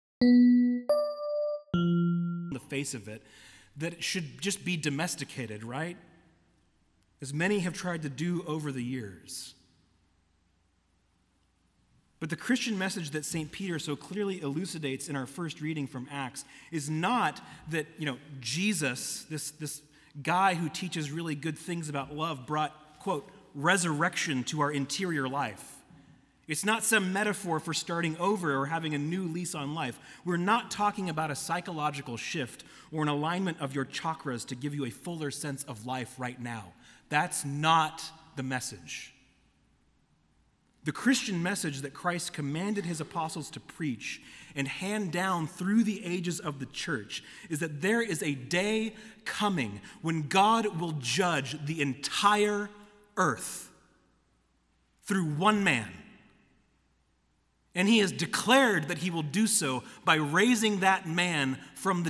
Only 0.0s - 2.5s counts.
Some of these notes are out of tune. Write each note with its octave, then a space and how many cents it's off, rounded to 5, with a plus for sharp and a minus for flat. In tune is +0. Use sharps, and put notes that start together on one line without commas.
B3 -15
D5 +15
F3 -25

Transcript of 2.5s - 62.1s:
the face of it that it should just be domesticated, right? As many have tried to do over the years. But the Christian message that St. Peter so clearly elucidates in our first reading from Acts is not that, you know, Jesus, this, this guy who teaches really good things about love, brought, quote, resurrection to our interior life. It's not some metaphor for starting over or having a new lease on life. We're not talking about a psychological shift or an alignment of your chakras to give you a fuller sense of life right now. That's not the message. The Christian message that Christ commanded his apostles to preach and hand down through the ages of the church is that there is a day coming when God will judge the entire earth through one man. And he has declared that he will do so by raising that man from the